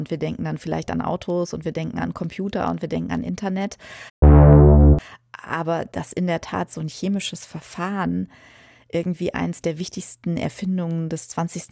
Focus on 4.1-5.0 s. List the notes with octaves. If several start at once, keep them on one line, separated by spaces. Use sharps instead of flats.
D2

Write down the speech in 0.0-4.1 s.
Und wir denken dann vielleicht an Autos und wir denken an Computer und wir denken an Internet.